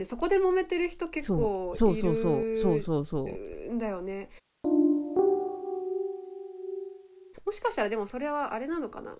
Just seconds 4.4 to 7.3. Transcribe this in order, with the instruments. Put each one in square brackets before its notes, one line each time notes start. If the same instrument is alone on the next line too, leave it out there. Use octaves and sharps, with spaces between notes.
[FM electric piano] D4 D#4 F4
F#4 G4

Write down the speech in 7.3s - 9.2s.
もしかしたらでもそれはあれなのかな。